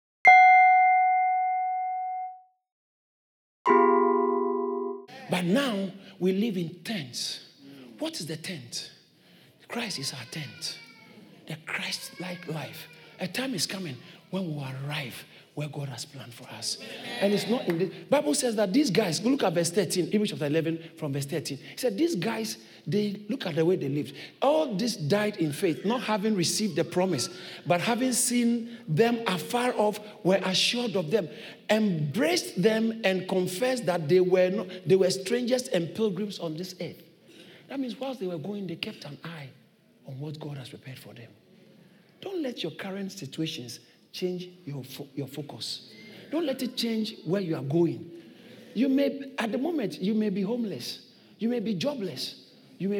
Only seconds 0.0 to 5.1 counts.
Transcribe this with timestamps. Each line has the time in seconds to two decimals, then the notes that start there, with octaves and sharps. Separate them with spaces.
0.25 F#5 C7
3.66 B3 F4 G4 G#4 B5 C6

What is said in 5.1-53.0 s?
But now we live in tents. What is the tent? Christ is our tent. The Christ like life. A time is coming when we arrive where God has planned for us. And it's not in the Bible says that these guys, look at verse 13, Hebrews chapter 11 from verse 13. He said, These guys, they look at the way they lived. All this died in faith, not having received the promise, but having seen them afar off, were assured of them, embraced them, and confessed that they were not, they were strangers and pilgrims on this earth. That means whilst they were going, they kept an eye on what God has prepared for them. Don't let your current situations change your, fo- your focus. Don't let it change where you are going. You may, at the moment, you may be homeless, you may be jobless, you may